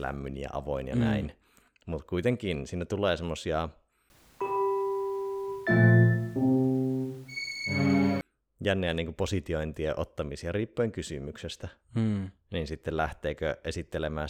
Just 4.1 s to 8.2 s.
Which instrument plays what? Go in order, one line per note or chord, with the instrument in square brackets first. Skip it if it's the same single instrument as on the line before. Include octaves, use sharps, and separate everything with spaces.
[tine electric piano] G4 B5
A#2 F3 A3 F4 E5 A6
[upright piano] C3
[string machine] C#7
G2 C#3